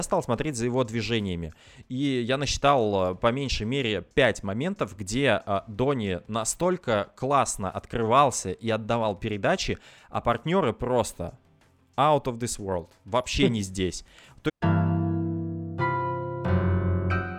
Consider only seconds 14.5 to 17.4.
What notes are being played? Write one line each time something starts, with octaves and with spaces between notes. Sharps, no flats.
G2 E3 A#3 A4 F5 G#6
C3 F4 B5 C7
F1 F#2
D#5 F#5 E6 G6 D7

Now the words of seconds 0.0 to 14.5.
стал смотреть за его движениями. И я насчитал, э, по меньшей мере, 5 моментов, где а, Дони настолько классно открывался и отдавал передачи, а партнеры просто out of this world, вообще не здесь. То